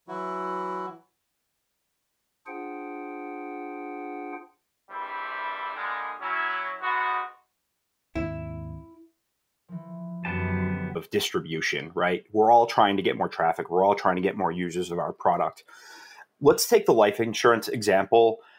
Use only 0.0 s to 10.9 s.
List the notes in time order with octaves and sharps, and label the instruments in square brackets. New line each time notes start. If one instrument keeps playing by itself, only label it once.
[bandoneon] E3 F#3 E4 F#4
[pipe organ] D4 F4 G#4 C5 F#5 G5
[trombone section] A#1 G2 E3 G3 E4 C5
A#2 D3 F3 G3 G#3
F#3 C#4 E4
G#2 B3 D#4 F#4
[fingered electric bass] D#2 G#2 C4 [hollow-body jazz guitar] E4
[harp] E3 F3
[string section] F#2 [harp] D3 C5 [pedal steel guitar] B3 G4 A5